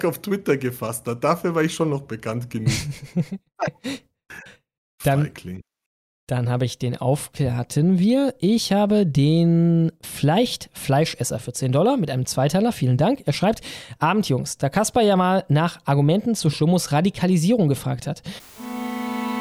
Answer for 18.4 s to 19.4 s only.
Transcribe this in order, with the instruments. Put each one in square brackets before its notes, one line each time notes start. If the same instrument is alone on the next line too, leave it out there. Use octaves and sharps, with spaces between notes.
[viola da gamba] A3 B3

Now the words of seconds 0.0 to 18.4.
auf Twitter gefasst hat. Dafür war ich schon noch bekannt genug. Dann, dann habe ich den Aufklärer, hatten wir. Ich habe den Vielleicht Fleischesser für 10 Dollar mit einem Zweiteiler. Vielen Dank. Er schreibt, Abend, Jungs, da Kaspar ja mal nach Argumenten zu Schlummos Radikalisierung gefragt hat.